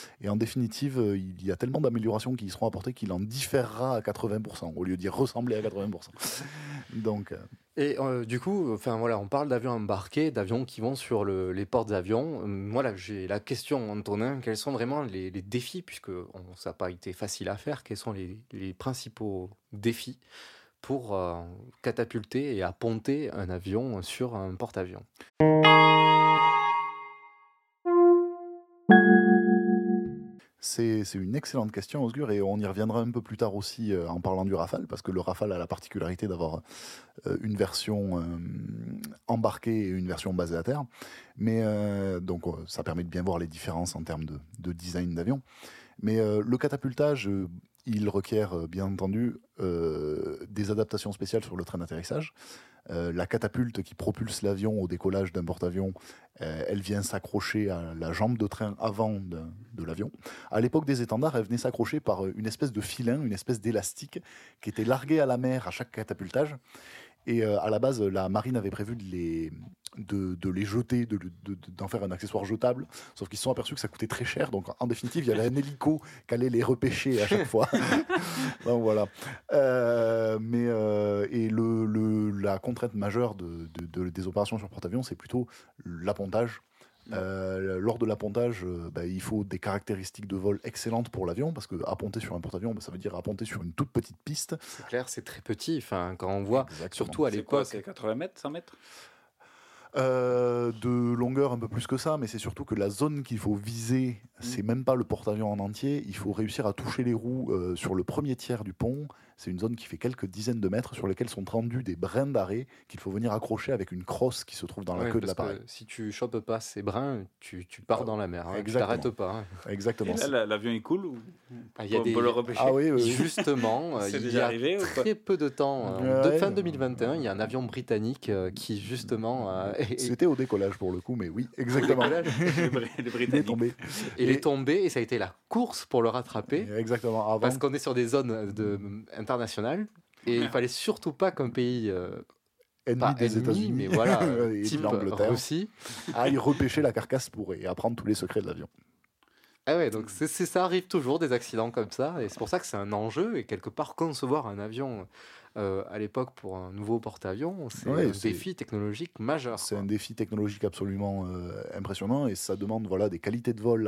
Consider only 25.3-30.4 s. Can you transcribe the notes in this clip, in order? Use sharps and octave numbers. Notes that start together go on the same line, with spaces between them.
D#3
G#4 A#5 C#6 C7
F4
G3 A3 F4 F#5 G#6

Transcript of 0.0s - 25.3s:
Et en définitive, euh, il y a tellement d'améliorations qui y seront apportées qu'il en différera à 80%, au lieu d'y ressembler à 80%. Donc, euh, Et euh, du coup, enfin voilà, on parle d'avions embarqués, d'avions qui vont sur le- les portes d'avion. Euh, Voilà, j'ai la question, Antonin, quels sont vraiment les, défis, puisque ça n'a pas été facile à faire, quels sont les, les principaux défis pour euh, catapulter et apponter un avion sur un porte-avions?